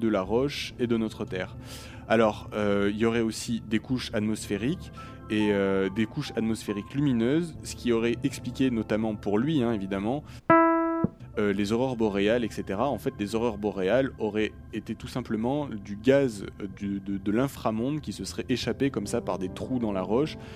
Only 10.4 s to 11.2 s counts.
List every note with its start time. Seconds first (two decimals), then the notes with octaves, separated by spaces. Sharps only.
10.50 E4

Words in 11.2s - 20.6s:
euh, les aurores boréales, etc. En fait, les aurores boréales auraient été tout simplement du gaz euh, de, de l'inframonde qui se serait échappé comme ça par des trous dans la roche